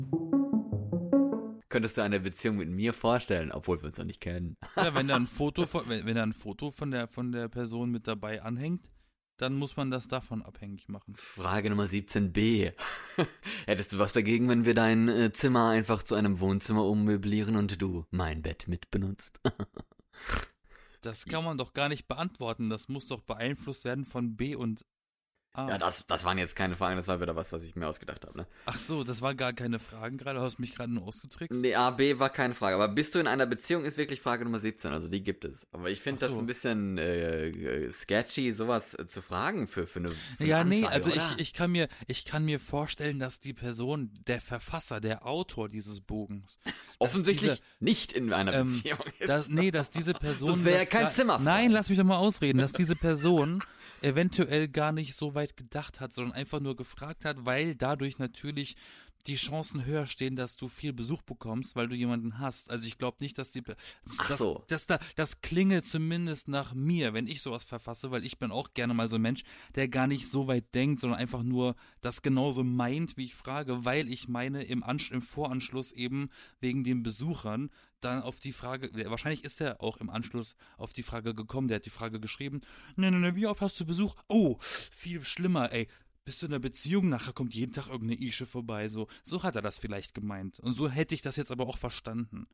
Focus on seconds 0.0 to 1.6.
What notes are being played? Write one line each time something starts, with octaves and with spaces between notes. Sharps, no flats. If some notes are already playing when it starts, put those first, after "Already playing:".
Already playing: C3
E3
C#4
A3
G#2
F3
C#4
A3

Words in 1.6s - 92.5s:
Könntest du eine Beziehung mit mir vorstellen, obwohl wir uns noch nicht kennen? Ja, wenn da ein Foto von, wenn, wenn da ein Foto von der, von der Person mit dabei anhängt, dann muss man das davon abhängig machen. Frage Nummer 17b. Hättest du was dagegen, wenn wir dein äh, Zimmer einfach zu einem Wohnzimmer ummöblieren und du mein Bett mitbenutzt? Das kann man doch gar nicht beantworten. Das muss doch beeinflusst werden von B und A. ja, das, das waren jetzt keine Fragen, das war wieder was, was ich mir ausgedacht habe. Ne? Ach so, das war gar keine Fragen gerade. Du hast mich gerade nur ausgetrickst. Nee, A, B war keine Frage. Aber bist du in einer Beziehung, ist wirklich Frage Nummer 17. Also die gibt es. Aber ich finde Ach das so. ein bisschen äh, äh, sketchy, sowas äh, zu fragen für, für eine, für eine Ja, nee, also oder? ich, ich kann mir, ich kann mir vorstellen, dass die Person, der Verfasser, der Autor dieses Bogens, offensichtlich diese- nicht in einer ähm, Beziehung ist. dass, nee, dass diese Person, Sonst wär ja kein Zimmer. Nein, lass mich doch mal ausreden, dass diese Person eventuell gar nicht so weit gedacht hat, sondern einfach nur gefragt hat, weil dadurch natürlich die Chancen höher stehen, dass du viel Besuch bekommst, weil du jemanden hast. Also ich glaube nicht, dass die das, so. das da das klinge zumindest nach mir, wenn ich sowas verfasse, weil ich bin auch gerne mal so ein Mensch, der gar nicht so weit denkt, sondern einfach nur das genauso meint, wie ich frage, weil ich meine im, Ansch im Voranschluss eben wegen den Besuchern dann auf die Frage, wahrscheinlich ist er auch im Anschluss auf die Frage gekommen, der hat die Frage geschrieben, ne, ne, ne, wie oft hast du Besuch? Oh, viel schlimmer, ey. Bist du in einer Beziehung? Nachher kommt jeden Tag irgendeine Ische vorbei. So, so hat er das vielleicht gemeint. Und so hätte ich das jetzt aber auch verstanden.